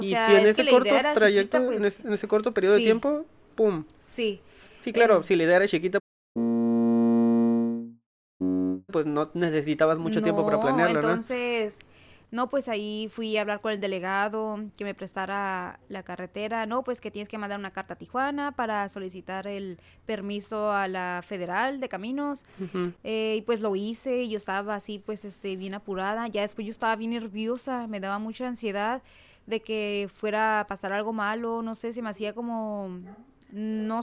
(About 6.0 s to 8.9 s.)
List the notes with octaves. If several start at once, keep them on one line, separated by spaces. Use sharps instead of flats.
A#2
F#2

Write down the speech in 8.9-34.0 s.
pues no necesitabas mucho tiempo para planearla, entonces, no, pues ahí fui a hablar con el delegado que me prestara la carretera. No, pues que tienes que mandar una carta a Tijuana para solicitar el permiso a la federal de caminos. Eh, y pues lo hice y yo estaba así, pues, este, bien apurada. Ya después yo estaba bien nerviosa, me daba mucha ansiedad de que fuera a pasar algo malo, no sé, se me hacía como, no